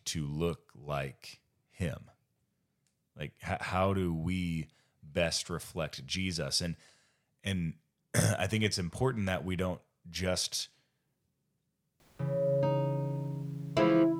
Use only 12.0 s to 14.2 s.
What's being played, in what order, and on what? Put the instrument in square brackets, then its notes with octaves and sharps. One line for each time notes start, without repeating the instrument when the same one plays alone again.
[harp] C#3 E3
[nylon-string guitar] D#4
[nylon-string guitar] E3 F3 G#3 [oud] E4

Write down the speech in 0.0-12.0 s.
to look like him? Like, h- how do we best reflect Jesus? And, and I think it's important that we don't just,